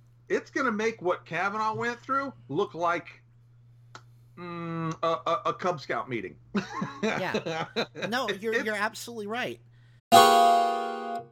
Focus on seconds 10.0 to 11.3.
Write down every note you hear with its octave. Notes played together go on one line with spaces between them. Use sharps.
A#3 F4 G4 G#4 B4 C#6